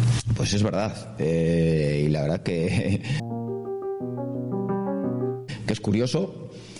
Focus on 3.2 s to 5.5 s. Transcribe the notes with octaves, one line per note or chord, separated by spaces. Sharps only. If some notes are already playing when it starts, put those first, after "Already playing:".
Already playing: A#2
A#3
G4
G4
G4
B2
C#4
B2
G3
G3
C#4
B2
G4